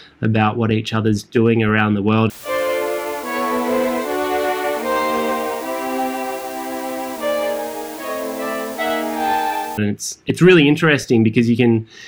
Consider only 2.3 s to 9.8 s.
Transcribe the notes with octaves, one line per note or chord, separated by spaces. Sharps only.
D4 F4 A4 C5 D5
B3 E4 A4 C#5
C5
D4 F#4 A4
A#3 D#4 G4 C5
C4 E4 G4
C4 E4 G4
A#3 D#4 G#4 C5 D5
A3 C4 E4 C#5 D#5
D5 E5
A#3 D#4 G#4 E5 F#5
G5 A5